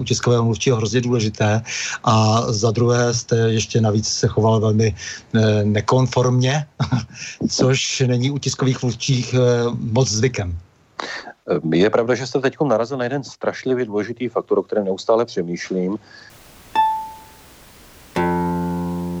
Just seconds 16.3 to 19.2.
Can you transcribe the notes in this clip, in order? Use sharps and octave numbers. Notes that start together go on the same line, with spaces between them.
A5
F2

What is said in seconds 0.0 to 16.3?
u tiskového mluvčího hrozně důležité a za druhé jste ještě navíc se choval velmi eh, nekonformně, což není u tiskových mluvčích eh, moc zvykem. Je pravda, že jste teď narazil na jeden strašlivý důležitý faktor, o kterém neustále přemýšlím,